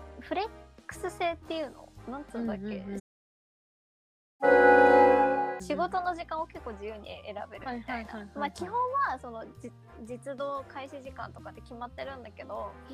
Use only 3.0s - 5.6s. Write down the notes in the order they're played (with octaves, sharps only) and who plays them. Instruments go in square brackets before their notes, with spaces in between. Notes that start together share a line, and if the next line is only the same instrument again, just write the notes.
[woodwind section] D2 F#3 C#4 B4 C5 G#5